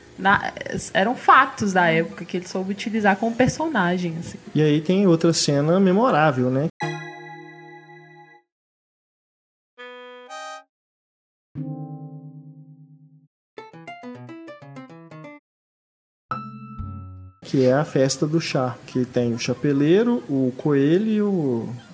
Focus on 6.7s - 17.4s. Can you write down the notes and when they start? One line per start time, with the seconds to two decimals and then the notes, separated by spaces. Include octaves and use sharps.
6.80 D#3 F4 G#5 B6
9.78 B3
10.29 C#4 D#5 G5
11.55 D3 D#3 C4
13.58 A4
13.73 E3
13.87 F5
14.03 B3
14.15 B2
14.29 E4
14.48 D5
14.62 C#3
14.76 C4
14.89 E3
15.11 D#3
15.24 D4
16.31 C3 G#3 A3 E6
16.79 F#2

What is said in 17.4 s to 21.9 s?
Que é a festa do chá. Que tem o chapeleiro, o coelho e o